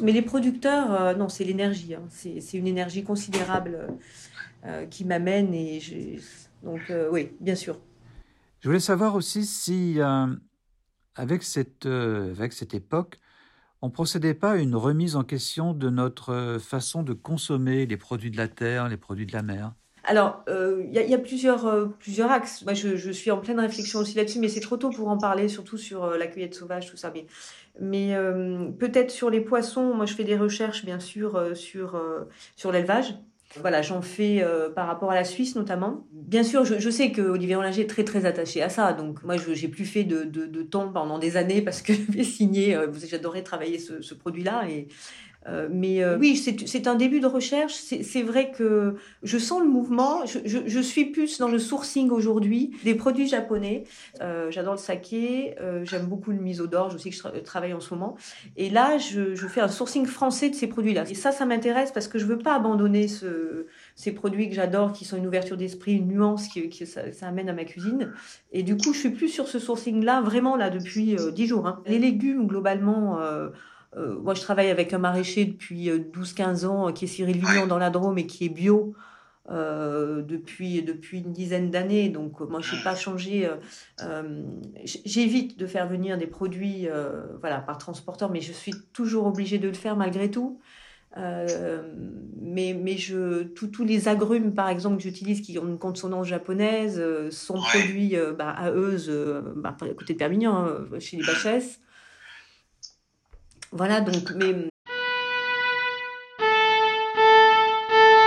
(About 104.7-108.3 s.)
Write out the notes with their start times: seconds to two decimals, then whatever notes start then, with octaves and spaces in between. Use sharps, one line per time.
104.89 B4
106.40 A4
107.16 A4
107.90 A4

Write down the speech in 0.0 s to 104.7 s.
Mais les producteurs, non, c'est l'énergie. Hein. C'est une énergie considérable euh, qui m'amène et je... donc euh, oui, bien sûr. Je voulais savoir aussi si euh, avec cette euh, avec cette époque, on procédait pas à une remise en question de notre façon de consommer les produits de la terre, les produits de la mer? Alors, il euh, y, a, y, a, plusieurs, euh, plusieurs axes. Moi, je, je, suis en pleine réflexion aussi là-dessus, mais c'est trop tôt pour en parler, surtout sur euh, la cueillette sauvage, tout ça. Mais, mais peut-être sur les poissons, moi, je fais des recherches, bien sûr, sur, sur l'élevage. Voilà, j'en fais par rapport à la Suisse notamment. Bien sûr, je, sais que Olivier Rollinger est très très attaché à ça, donc moi je j'ai plus fait de, de, temps pendant des années parce que j'ai signé. J'adorais travailler ce, ce produit-là et euh, mais euh, oui, c'est un début de recherche. C'est vrai que je sens le mouvement. Je, je, je suis plus dans le sourcing aujourd'hui des produits japonais. Euh, J'adore le saké. Euh, j'aime beaucoup le miso d'orge aussi que je travaille en ce moment. Et là, je, je fais un sourcing français de ces produits-là. Et ça, ça m'intéresse parce que je veux pas abandonner ce, ces produits que j'adore, qui sont une ouverture d'esprit, une nuance qui, qui ça, ça, amène à ma cuisine. Et du coup, je suis plus sur ce sourcing-là vraiment là depuis dix jours. Hein. Les légumes globalement. Euh, moi, je travaille avec un maraîcher depuis 12-15 euh, ans, qui est Cyril Vignon dans la Drôme et qui est bio. Euh, depuis depuis une dizaine d'années. Donc moi, je n'ai pas changé. Euh, J'évite de faire venir des produits, euh, voilà, par transporteur, mais je suis toujours obligée de le faire malgré tout. mais mais je tous les agrumes, par exemple, que j'utilise qui ont une consonance japonaise, sont produits bah, à Euse, bah, à côté de Perpignan, hein, chez les Bachès. Voilà, donc, mais